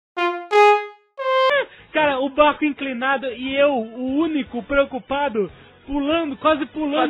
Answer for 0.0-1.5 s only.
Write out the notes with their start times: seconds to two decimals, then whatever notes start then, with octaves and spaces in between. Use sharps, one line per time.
0.17 F4
0.52 G#4
1.19 C5